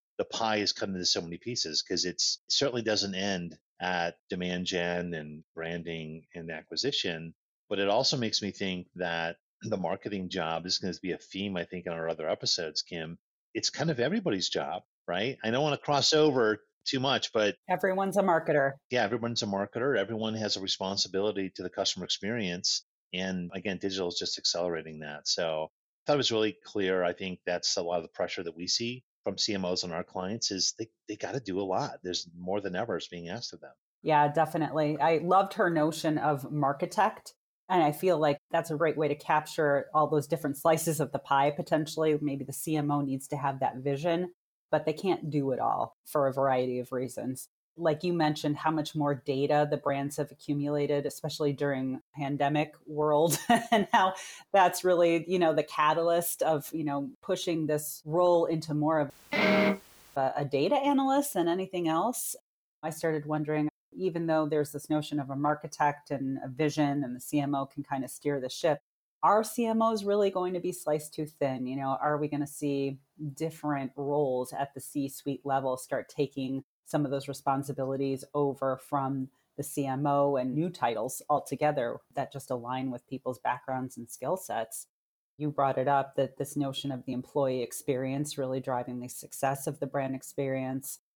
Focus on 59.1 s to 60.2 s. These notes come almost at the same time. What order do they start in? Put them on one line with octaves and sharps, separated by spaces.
D4 G#3 A#3 D#4 G3